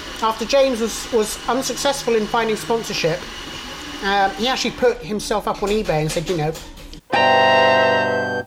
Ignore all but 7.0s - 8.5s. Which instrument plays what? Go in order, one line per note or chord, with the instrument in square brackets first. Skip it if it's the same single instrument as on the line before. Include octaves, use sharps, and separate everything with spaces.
[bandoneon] G2 B2 G6 [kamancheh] C5 E5 [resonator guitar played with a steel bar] G5 [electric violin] A#5